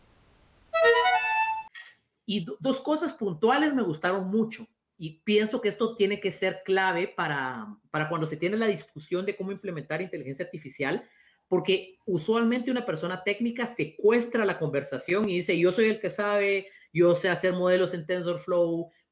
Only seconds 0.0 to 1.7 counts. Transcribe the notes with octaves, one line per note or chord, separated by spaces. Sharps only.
E5
A#4
B5
F#5
A5